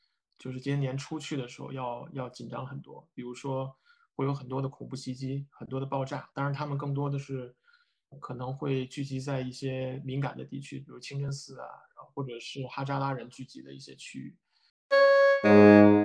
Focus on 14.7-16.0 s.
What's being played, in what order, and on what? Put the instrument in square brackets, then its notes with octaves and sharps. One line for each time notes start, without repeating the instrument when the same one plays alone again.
[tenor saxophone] C#5
[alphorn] G#2 [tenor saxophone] G#3